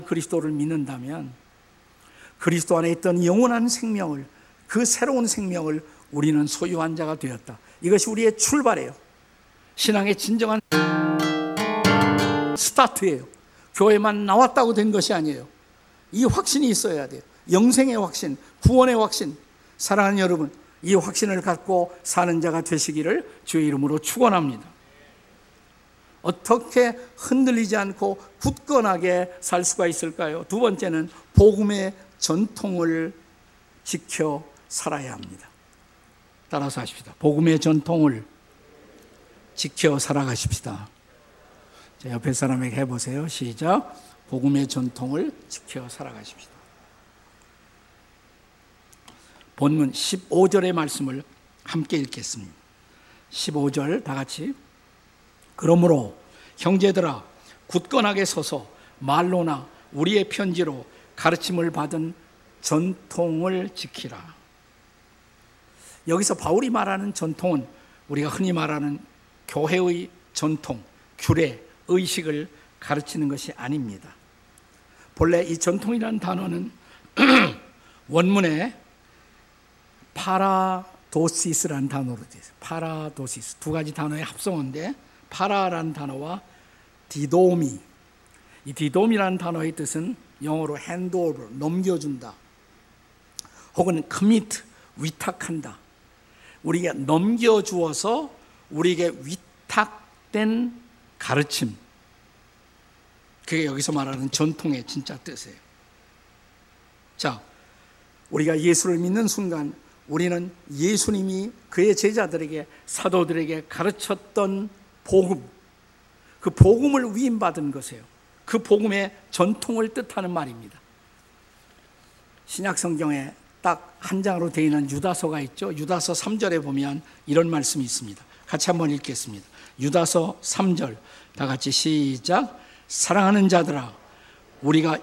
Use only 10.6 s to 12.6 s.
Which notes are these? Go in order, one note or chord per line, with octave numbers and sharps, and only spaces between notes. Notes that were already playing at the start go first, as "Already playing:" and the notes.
D#3 F3 F4 G4 G#5
G4 E5
G#3 A3
G2 A#2 C#3 G3 D4 F4
D3
D4 G#4 G5 A5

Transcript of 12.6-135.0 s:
스타트예요. 교회만 나왔다고 된 것이 아니에요. 이 확신이 있어야 돼요. 영생의 확신, 구원의 확신. 사랑하는 여러분, 이 확신을 갖고 사는 자가 되시기를 주의 이름으로 축원합니다. 어떻게 흔들리지 않고 굳건하게 살 수가 있을까요? 두 번째는 복음의 전통을 지켜 살아야 합니다. 따라서 하십시다. 복음의 전통을 지켜 살아가십시다. 자, 옆에 사람에게 해보세요. 시작. 복음의 전통을 지켜 살아가십시다. 본문 15절의 말씀을 함께 읽겠습니다. 15절 다 같이. 그러므로 형제들아 굳건하게 서서 말로나 우리의 편지로 가르침을 받은 전통을 지키라. 여기서 바울이 말하는 전통은 우리가 흔히 말하는 교회의 전통, 규례, 의식을 가르치는 것이 아닙니다. 본래 이 전통이라는 단어는 원문에 파라도시스라는 단어로 되어 있어요. 파라도시스. 두 가지 단어의 합성어인데 파라라는 단어와 디도미. 이 디도미라는 단어의 뜻은 영어로 hand over, 넘겨준다. 혹은 commit, 위탁한다. 우리가 넘겨주어서 우리에게 위탁된 가르침. 그게 여기서 말하는 전통의 진짜 뜻이에요. 자, 우리가 예수를 믿는 순간 우리는 예수님이 그의 제자들에게 사도들에게 가르쳤던 복음, 그 복음을 위임받은 것이에요. 그 복음의 전통을 뜻하는 말입니다. 신약 성경에 딱한 장으로 되어 있는 유다서가 있죠. 유다서 3절에 보면 이런 말씀이 있습니다. 같이 한번 읽겠습니다. 유다서 3절 다 같이 시작. 사랑하는 자들아, 우리가